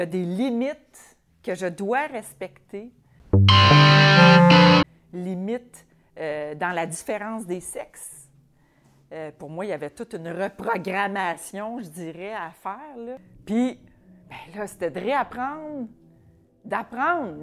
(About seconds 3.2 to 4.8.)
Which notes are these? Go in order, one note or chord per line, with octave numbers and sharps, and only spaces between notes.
G2
G3 C6
D3
F3
D4 B4